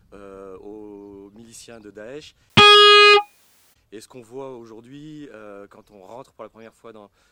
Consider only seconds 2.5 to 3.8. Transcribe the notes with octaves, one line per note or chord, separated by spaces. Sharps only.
G#4